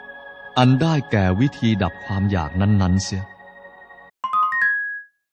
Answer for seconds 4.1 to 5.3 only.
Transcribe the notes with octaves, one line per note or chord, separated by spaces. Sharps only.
C6
D#6
C6
A#6
G#6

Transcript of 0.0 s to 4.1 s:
อันได้แก่วิธีดับความอยากนั้น ๆ เสีย